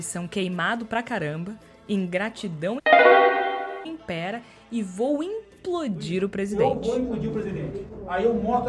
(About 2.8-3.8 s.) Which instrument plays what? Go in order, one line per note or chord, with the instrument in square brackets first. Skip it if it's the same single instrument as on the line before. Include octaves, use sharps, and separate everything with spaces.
[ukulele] D#5
F5
B4
F#4
G4